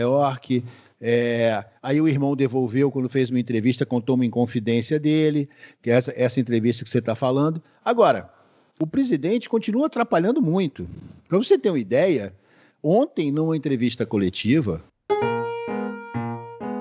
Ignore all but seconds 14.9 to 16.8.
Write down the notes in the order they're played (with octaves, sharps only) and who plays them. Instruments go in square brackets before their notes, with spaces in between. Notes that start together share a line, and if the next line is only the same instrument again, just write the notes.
[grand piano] G#4
A#2 A#4
G#3 B3
A#2
G#3 B3